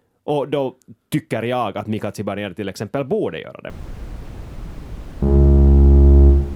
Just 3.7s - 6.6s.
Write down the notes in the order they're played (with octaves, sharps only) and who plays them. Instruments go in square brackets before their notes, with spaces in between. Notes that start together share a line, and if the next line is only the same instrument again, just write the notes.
[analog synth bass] C#2